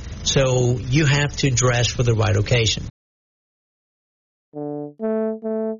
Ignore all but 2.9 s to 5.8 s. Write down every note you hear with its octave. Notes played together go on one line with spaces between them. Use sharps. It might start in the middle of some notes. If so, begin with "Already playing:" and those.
D3
A3
A3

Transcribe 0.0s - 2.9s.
So you have to dress for the right occasion.